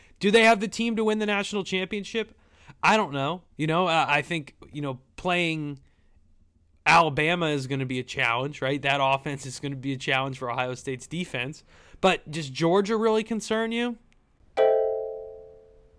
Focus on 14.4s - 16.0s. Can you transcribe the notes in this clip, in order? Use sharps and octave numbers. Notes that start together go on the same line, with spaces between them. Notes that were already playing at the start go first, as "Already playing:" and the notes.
A4 C5 D#5 E5 G5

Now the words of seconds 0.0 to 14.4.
do they have the team to win the national championship? I don't know. You know, I think you know playing. Alabama is going to be a challenge, right? That offense is going to be a challenge for Ohio State's defense. But does Georgia really concern you?